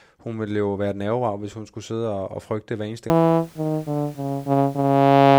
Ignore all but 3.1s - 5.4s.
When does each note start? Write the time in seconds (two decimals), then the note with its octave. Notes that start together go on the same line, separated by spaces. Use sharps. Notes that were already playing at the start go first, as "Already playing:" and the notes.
Already playing: E3
3.57 D#3
3.87 D3
4.17 C#3
4.47 C#3
4.77 C#3